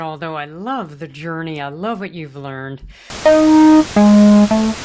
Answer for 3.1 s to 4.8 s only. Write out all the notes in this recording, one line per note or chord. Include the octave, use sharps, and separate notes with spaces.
D#4
G#3
A3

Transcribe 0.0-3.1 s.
Although I love the journey, I love what you've learned.